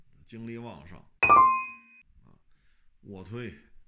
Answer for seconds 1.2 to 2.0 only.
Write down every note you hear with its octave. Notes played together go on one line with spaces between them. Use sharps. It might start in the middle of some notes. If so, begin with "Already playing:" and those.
D#7
D6
C6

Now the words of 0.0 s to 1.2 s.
精力旺盛